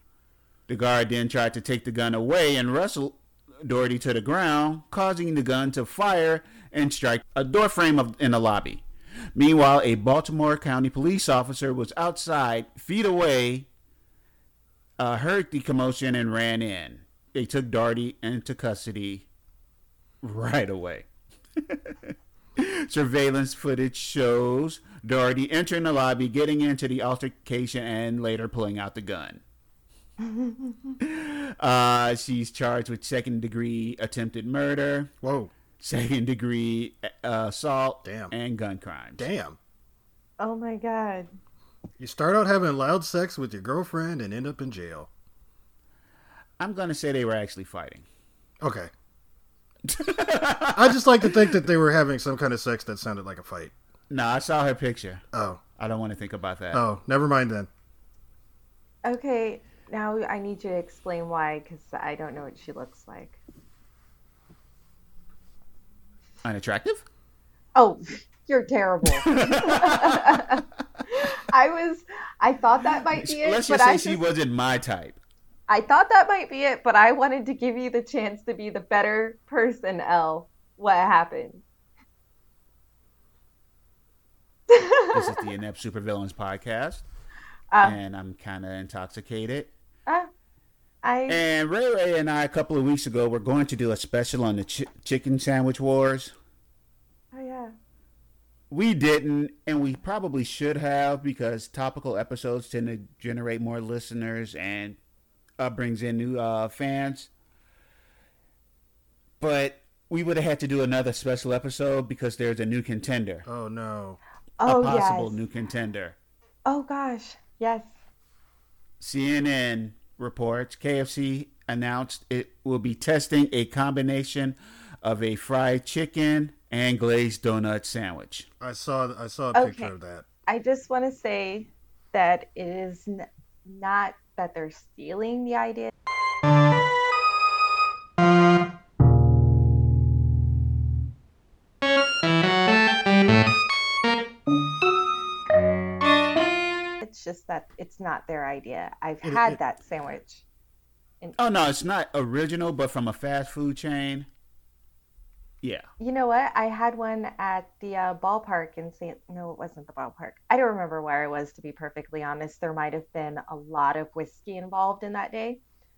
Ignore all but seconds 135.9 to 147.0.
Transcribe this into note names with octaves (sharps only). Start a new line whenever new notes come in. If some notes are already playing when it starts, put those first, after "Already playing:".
C6
D3
B4
D#6
F3
D#2 A#2 C#3
C#4
F6
E3
F#3
A3
G5
G3
A2
D#6
C#6
A#3
D3 D#6
F#4 E6
F#2 D#5
D4 D#5 C#6
E4 F4